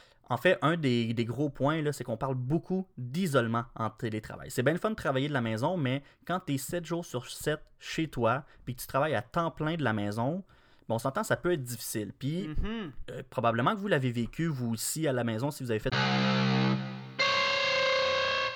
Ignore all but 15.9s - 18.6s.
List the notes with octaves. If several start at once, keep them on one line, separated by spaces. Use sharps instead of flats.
C2
C5 C#5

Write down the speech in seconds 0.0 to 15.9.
en fait, un des, gros points, c'est qu'on parle beaucoup d'isolement en télétravail. C'est bien le fun de travailler de la maison, mais quand tu es 7 jours sur 7 chez toi, puis que tu travailles à temps plein de la maison, bon, on s'entend, ça peut être difficile. Puis, mm-hmm. euh, probablement que vous l'avez vécu, vous aussi, à la maison, si vous avez fait